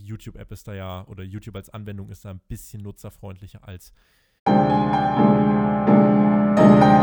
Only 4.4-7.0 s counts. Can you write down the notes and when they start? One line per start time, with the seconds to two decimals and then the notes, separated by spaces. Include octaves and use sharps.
4.46 D2 C3 F3 G#3 D4 G5
4.70 G#5
4.93 G5
5.16 D2 C3 F3 G#3 D4
5.87 D2 C3 F3 G#3 D4
6.57 D2 C3 F3 G#3 D4 D#5
6.81 G5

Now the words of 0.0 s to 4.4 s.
Die YouTube-App ist da ja, oder YouTube als Anwendung ist da ein bisschen nutzerfreundlicher als